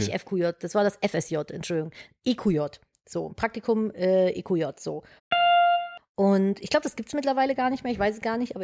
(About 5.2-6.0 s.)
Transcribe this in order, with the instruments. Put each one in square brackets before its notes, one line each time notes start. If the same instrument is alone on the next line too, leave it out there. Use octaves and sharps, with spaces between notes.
[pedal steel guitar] F5